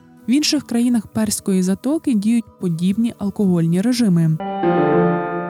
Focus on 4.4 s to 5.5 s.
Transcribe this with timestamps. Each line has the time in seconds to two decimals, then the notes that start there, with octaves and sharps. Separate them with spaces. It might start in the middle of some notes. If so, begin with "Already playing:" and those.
Already playing: G3
4.63 F3
4.77 D3
4.92 F3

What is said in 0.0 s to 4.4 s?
В інших країнах перської затоки діють подібні алкогольні режими.